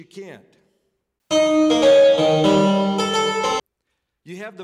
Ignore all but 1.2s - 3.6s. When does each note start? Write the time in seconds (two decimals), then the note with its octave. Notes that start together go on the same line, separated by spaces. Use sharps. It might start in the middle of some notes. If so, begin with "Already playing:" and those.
1.31 D#4
1.70 A#3
1.82 C#4
2.18 D#3
2.44 G3
2.99 A4
3.14 A4
3.44 C4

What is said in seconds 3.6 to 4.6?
You have the